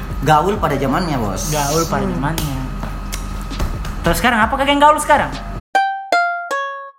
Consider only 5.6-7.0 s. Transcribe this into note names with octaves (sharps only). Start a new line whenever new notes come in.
G5
F5
C#5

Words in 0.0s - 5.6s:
gaul pada zamannya bos. Gaul pada zamannya. Terus sekarang apa yang gaul sekarang?